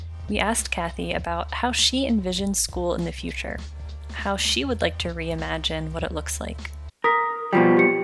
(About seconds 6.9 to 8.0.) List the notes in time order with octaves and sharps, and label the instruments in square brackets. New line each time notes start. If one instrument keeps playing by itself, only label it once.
[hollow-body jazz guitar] A#4 [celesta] D#6 B6
[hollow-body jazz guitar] B2 F3 G3 [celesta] F4 G5
[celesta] G4 C#7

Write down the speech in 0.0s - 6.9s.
We asked Kathy about how she envisions school in the future, how she would like to reimagine what it looks like.